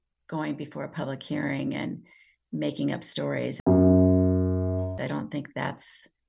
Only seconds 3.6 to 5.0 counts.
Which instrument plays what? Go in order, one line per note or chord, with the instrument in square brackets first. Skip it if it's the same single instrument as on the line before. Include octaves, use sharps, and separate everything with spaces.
[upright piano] F#2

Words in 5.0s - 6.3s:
I don't think that's